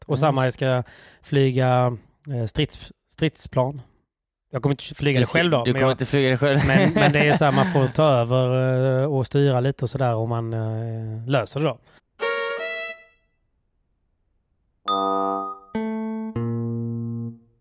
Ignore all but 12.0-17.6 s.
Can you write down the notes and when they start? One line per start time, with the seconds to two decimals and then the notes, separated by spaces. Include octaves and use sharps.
12.20 A#4 C#5
12.59 E5
14.88 G2 D#6
15.75 A3
16.36 A#2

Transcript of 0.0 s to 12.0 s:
Och Mm. samma, jag ska flyga eh, strids, stridsplan. Jag kommer inte flyga det själv då. Du men kommer jag, inte flyga dig själv? men, men det är så här, man får ta över eh, och styra lite och sådär om man eh, löser det då.